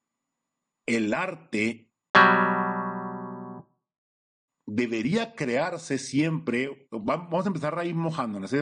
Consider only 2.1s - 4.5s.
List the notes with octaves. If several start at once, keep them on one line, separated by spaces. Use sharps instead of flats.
B2 F#3 G3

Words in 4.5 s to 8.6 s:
debería crearse siempre. Vamos a empezar ahí mojándonos, ¿eh?